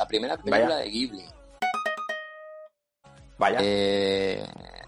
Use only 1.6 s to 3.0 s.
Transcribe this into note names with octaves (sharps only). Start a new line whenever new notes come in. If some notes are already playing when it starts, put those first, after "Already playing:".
F#5
D#6
D#5
D#6
D#5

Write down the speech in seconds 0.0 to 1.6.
La primera película Vaya. de Ghibli.